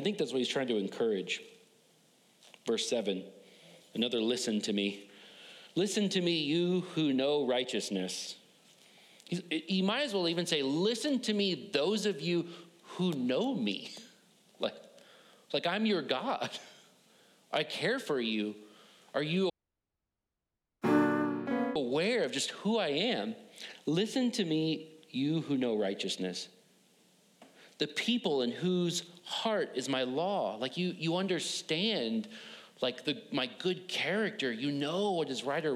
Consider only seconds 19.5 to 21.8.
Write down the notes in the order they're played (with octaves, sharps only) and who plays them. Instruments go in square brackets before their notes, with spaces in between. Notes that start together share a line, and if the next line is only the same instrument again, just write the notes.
[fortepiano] A#2 D3 F#3 [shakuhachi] D4
[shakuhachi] A#3 [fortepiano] B3 C#4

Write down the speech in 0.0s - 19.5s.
I think that's what he's trying to encourage. Verse 7 another listen to me. Listen to me, you who know righteousness. You might as well even say, Listen to me, those of you who know me. Like, like I'm your God. I care for you. Are you